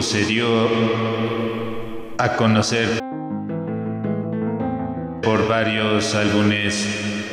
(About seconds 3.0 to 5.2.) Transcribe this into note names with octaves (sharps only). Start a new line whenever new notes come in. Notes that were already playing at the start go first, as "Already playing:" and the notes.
Already playing: C4
D#3
G#2
E3
A2
A2
E3 G#3
E3
A3
A2 A#3
E2 C4
E2
E3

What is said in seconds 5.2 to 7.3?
por varios álbumes